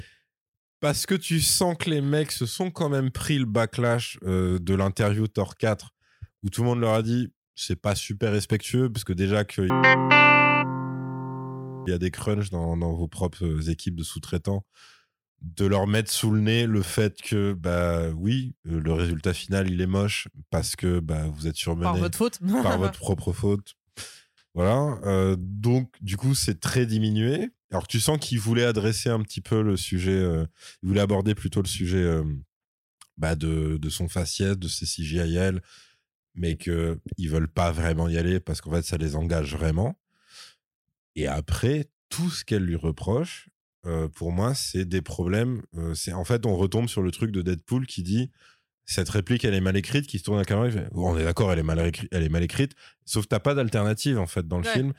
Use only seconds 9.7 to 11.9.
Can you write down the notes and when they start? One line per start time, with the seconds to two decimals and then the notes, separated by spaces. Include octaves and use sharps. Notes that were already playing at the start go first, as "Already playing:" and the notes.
Already playing: C3 F3
9.84 C4
10.11 D4